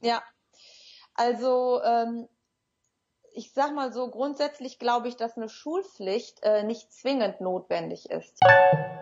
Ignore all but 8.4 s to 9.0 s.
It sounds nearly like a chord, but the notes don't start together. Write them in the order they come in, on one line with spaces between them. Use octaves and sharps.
F#5 C#5 A5